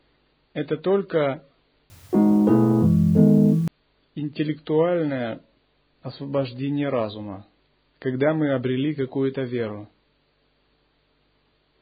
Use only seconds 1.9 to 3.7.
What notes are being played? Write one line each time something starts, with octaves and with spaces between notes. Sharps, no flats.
G#3 D#4 F#4
B2 A3 E4 G#4 B4
F#2 E3 G#3
D#3 G#3 B3 D#4 A4
E3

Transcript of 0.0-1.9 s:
Это только